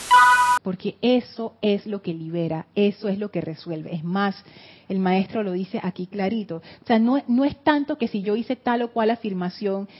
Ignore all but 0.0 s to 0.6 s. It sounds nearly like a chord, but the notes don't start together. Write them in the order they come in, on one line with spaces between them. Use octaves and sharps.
B5 F#6 D#6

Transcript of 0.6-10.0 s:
porque eso es lo que libera, eso es lo que resuelve. Es más, el maestro lo dice aquí clarito. O sea, no, es tanto que si yo hice tal o cual afirmación,